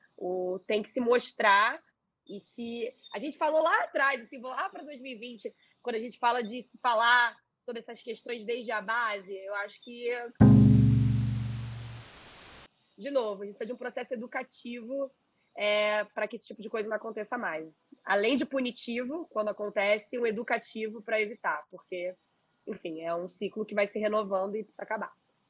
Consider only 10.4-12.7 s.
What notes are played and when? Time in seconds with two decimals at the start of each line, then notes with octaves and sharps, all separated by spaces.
10.41 C#2 A#2 G#3 C4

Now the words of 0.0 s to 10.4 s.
o tem que se mostrar e se a gente falou lá atrás, assim, vou lá para 2020, quando a gente fala de se falar sobre essas questões desde a base, eu acho que,